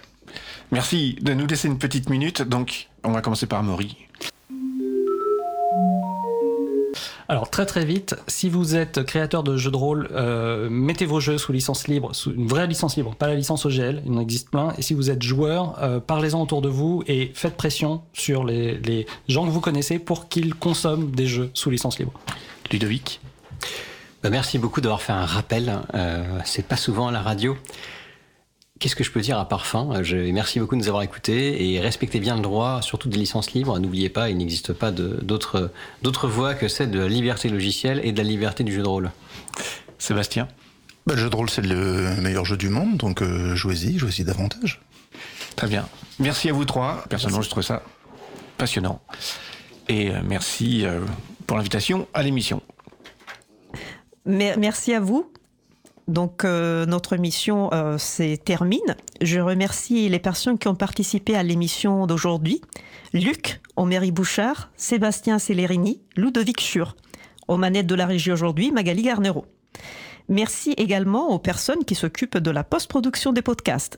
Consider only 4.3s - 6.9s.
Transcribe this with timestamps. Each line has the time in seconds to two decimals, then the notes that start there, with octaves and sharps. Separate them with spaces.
4.50 C4
4.80 G4
4.93 F4
5.07 E6
5.21 G#4
5.39 F5
5.71 F#3
5.89 D5
6.03 A#5
6.23 A#4
6.41 C#4
6.67 G#4